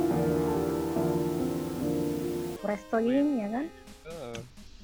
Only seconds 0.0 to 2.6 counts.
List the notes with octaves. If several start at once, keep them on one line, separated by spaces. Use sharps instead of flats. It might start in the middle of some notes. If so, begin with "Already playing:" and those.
Already playing: E2 D3 A#3 D4 E4 F4
E2 D3 F3 A#3
A4
G4
E2 D3 F3 A#3 E4
C4
C4
E2 D3 F3 A#3 D4
F4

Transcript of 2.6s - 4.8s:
wrestling ya kan. Heeh.